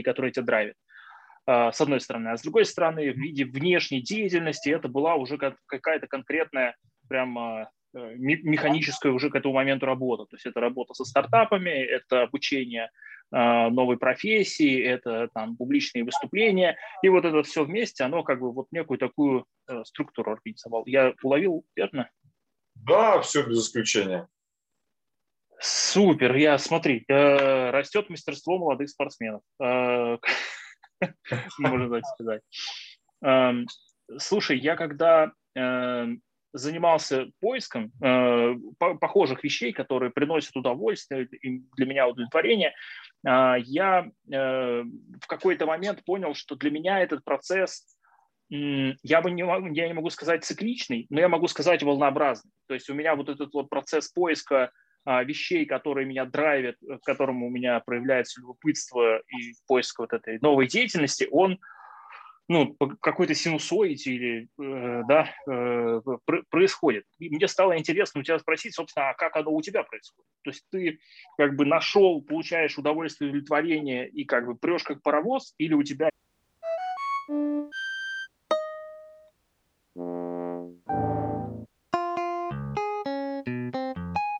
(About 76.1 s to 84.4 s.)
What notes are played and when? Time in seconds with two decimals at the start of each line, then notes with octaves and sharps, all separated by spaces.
76.62 E5
76.78 F#5
76.97 C#6
77.28 D4
77.72 G6
78.51 D#5
79.97 F2
80.89 A1 E2 D3 G5
81.94 F4
82.17 F4
82.51 C#2
82.77 G#4
83.06 C#4
83.47 B2
83.74 C4
83.96 F2
84.16 G#5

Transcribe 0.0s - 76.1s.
которая тебя драйвит. С одной стороны. А с другой стороны, в виде внешней деятельности это была уже какая-то конкретная прям механическая уже к этому моменту работа. То есть это работа со стартапами, это обучение а, новой профессии, это там публичные выступления. И вот это все вместе, оно как бы вот некую такую э, структуру организовал. Я уловил, верно? Да, все без исключения. Супер, я смотри, э, растет мастерство молодых спортсменов. можно так сказать. Эм, слушай, я когда эм, занимался поиском э, похожих вещей, которые приносят удовольствие, для меня удовлетворение, э, я э, в какой-то момент понял, что для меня этот процесс я бы не могу, я не могу сказать цикличный, но я могу сказать волнообразный. То есть у меня вот этот вот процесс поиска а, вещей, которые меня драйвят, к которому у меня проявляется любопытство и поиск вот этой новой деятельности, он ну, какой-то синусоиде или, э, да, э, происходит. И мне стало интересно у тебя спросить, собственно, а как оно у тебя происходит? То есть ты как бы нашел, получаешь удовольствие, удовлетворение и как бы прешь как паровоз, или у тебя